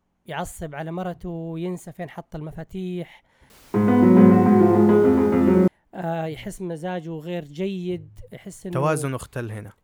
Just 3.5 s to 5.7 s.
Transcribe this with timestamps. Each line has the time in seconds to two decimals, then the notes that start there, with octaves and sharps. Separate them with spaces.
3.74 G#2
3.88 B3
4.02 F#3
4.17 G#2
4.31 F#4
4.46 G#2
4.60 F3
4.75 G#3
4.89 G#3
5.04 F2
5.18 G#3
5.32 F2
5.47 F#3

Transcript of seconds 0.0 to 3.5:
يعصب على مرته ينسى فين حط المفاتيح